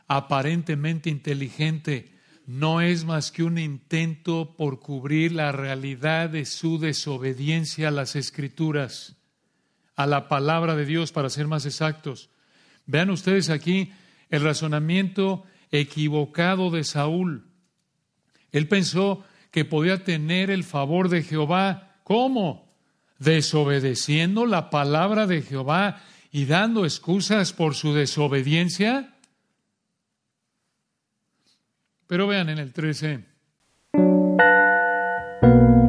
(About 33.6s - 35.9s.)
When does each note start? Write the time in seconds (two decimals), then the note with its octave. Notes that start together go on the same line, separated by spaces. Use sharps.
33.94 F#3 D4
34.39 B4 F5 A5 F#6 A#6
35.42 B1 B2 A#3 B3 B4 F5